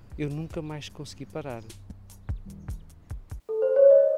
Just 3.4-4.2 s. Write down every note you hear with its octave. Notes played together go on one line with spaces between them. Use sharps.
A4
C5
C#5
D#5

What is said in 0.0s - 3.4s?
Eu nunca mais consegui parar.